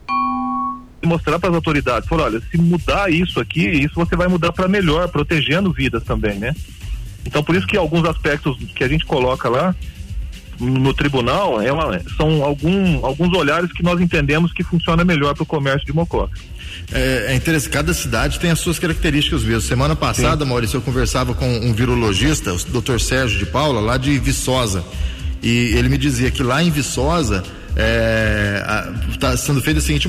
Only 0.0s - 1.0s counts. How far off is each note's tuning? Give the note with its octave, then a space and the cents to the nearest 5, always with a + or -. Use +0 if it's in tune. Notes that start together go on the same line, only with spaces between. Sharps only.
B3 +25 G5 +5 C#6 +0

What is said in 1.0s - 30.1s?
mostrar para as autoridades. Falar, olha, se mudar isso aqui, isso você vai mudar para melhor, protegendo vidas também, né? Então, por isso que alguns aspectos que a gente coloca lá no tribunal é uma, são algum, alguns olhares que nós entendemos que funciona melhor para o comércio de Mococa. É, é, interessante, cada cidade tem as suas características mesmo. Semana passada, Sim. Maurício, eu conversava com um virologista, o doutor Sérgio de Paula, lá de Viçosa. E ele me dizia que lá em Viçosa está é, tá sendo feito da seguinte